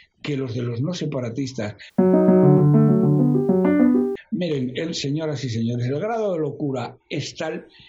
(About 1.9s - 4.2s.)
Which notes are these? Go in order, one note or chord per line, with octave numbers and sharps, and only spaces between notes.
F#3
D#4
F#3
D3
D3
A3
F#3
D3
B3
G4
F#3
D4
B3
G4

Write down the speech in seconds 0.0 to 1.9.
que los de los no separatistas.